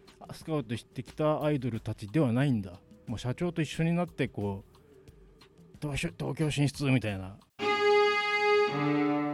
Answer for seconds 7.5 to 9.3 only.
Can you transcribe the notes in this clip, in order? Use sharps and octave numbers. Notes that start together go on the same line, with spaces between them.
G#4
D3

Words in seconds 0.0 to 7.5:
スカウトしてきたアイドルたちではないんだ。もう社長と一緒になってこう東京東京進出みたいな。